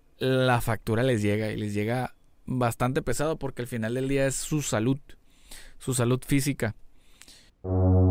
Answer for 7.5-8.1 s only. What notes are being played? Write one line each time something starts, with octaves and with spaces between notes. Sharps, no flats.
F#2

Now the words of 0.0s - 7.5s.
la factura les llega y les llega bastante pesado porque al final del día es su salud, su salud física.